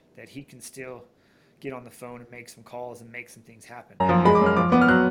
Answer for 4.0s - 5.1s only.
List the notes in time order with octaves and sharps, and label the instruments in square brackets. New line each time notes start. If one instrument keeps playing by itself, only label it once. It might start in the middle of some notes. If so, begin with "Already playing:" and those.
Already playing: [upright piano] F#2 [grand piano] A#5
[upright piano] F3
[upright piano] G#3 [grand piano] B5
[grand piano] D6
[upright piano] F#2
[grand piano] F6
[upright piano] F3 [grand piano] D6
[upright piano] B3 [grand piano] D6
[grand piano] F6
[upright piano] F#3 [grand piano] F#6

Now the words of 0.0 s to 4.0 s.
that he can still get on the phone and make some calls and make some things happen.